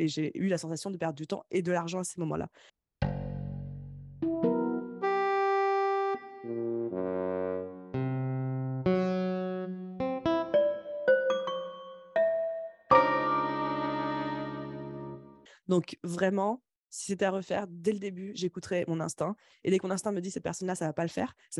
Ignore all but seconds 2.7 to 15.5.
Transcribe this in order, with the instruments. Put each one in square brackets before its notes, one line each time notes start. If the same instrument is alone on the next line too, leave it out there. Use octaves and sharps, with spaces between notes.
[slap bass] F#1
[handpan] E4
F#3 B3 A#4
[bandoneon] G4
[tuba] A#2
F#2
[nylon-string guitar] C3
F#3
C4
E4
[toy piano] D5
C5
D6
C#6
E5
[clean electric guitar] C#2 A#4 [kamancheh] D4 D#4 [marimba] C5 C#5 A#5 [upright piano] D6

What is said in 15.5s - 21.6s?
Donc, vraiment, si c'était à refaire, dès le début, j'écouterais mon instinct. Et dès que mon instinct me dit cette personne-là, ça va pas le faire, ça